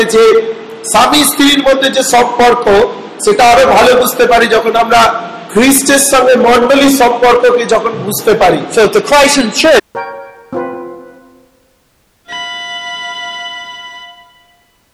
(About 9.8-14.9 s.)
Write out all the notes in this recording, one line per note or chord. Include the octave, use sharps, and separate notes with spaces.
A#4 C#5 G5
C4 F4 B4
F5 B5